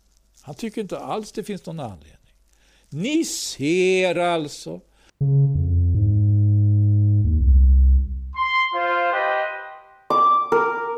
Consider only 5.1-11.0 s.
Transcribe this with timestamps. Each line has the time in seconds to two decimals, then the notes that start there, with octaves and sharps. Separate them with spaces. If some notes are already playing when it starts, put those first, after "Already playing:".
5.21 C#3
5.55 F2
5.95 G#2
7.24 D#2
7.40 C2
8.36 C6
8.74 F4 C5
9.12 G4 B4 C5 D#5
10.10 D6
10.52 A#4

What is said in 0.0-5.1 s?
Han tycker inte alls det finns någon anledning. Ni ser alltså